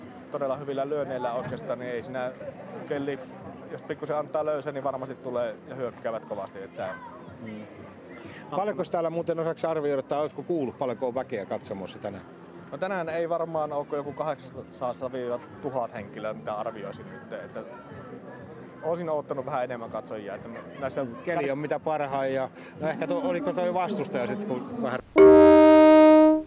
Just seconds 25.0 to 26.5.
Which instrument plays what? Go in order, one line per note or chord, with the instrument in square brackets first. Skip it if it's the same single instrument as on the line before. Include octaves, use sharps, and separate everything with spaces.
[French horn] D#4 [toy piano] G4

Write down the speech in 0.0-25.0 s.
todella hyvillä lyönneillä oikeastaan, niin ei siinä kelli jos pikkusen antaa löysä, niin varmasti tulee ja hyökkäävät kovasti. Että, mm. Paljonko täällä muuten osaksi arvioida, että oletko kuullut paljonko on väkeä katsomossa tänään? No tänään ei varmaan ole joku 800-1000 henkilöä, mitä arvioisin nyt. Että olisin ottanut vähän enemmän katsojia. Että näissä Keli on mitä parhain ja no ehkä to, oliko toi vastustaja sitten, kun vähän